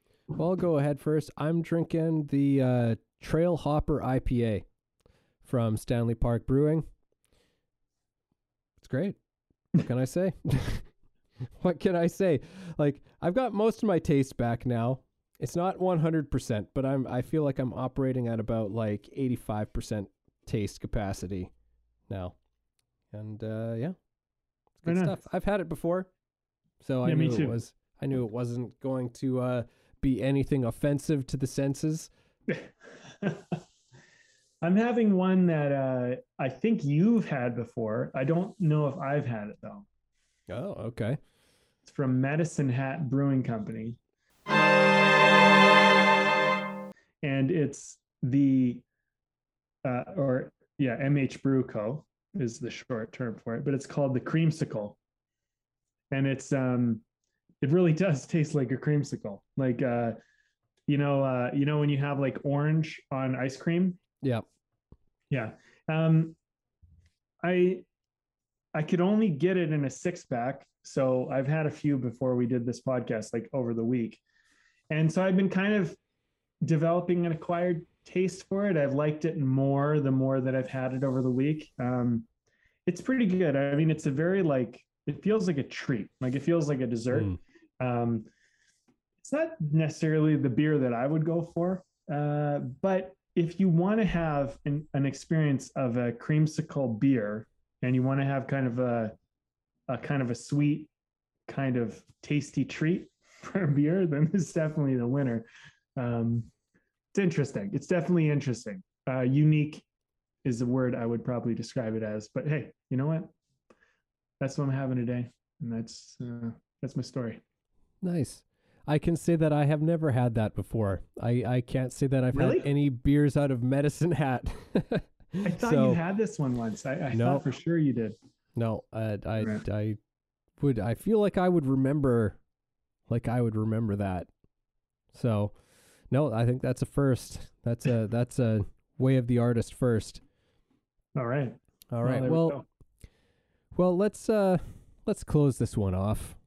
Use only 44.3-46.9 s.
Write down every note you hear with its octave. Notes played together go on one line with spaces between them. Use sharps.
D#3 G3 C5 D#5 A5 C6